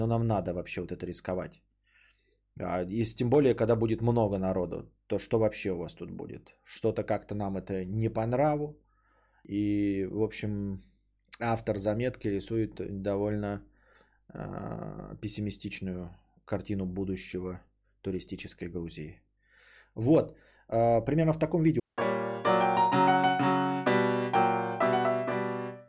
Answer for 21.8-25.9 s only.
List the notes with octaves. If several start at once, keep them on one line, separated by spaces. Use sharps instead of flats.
A#2 G3 C#5
A#2 F#3 D5
G5
A#5
C#3 F#3 A#5
F#5
F#5
C#3 F#3
B2 G3
A#2 F#3 G5
B2 G3 E5
F#5
E5
B2 G3 D5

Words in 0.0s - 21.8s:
оно нам надо вообще вот это рисковать. А, И тем более, когда будет много народу, то что вообще у вас тут будет? Что-то как-то нам это не по нраву. И, в общем, автор заметки рисует довольно а, пессимистичную картину будущего туристической Грузии. Вот, примерно в таком виде